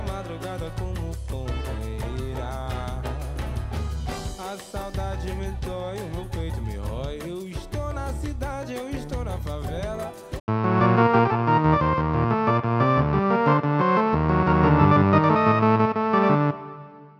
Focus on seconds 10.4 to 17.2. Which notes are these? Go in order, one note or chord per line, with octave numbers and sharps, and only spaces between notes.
A2
F#3
A#2 D5
A#3 F#4
A#2 G4
G4
A#2 A4
D#3 A#4
D#2
D5
D#2 C5
D#2
A#2
A3
A#2 D5
A#2
C3 D5
D2
G3
A#3
D3 C5
D3
F#3 C5
A3
D#2
F#3
D#2 A#4
D3 A#4
G2 A4
D5
G2
D#3 D#5
D5
A3
D#5
A2
A3
A3
A3
G3 D5
D5
D3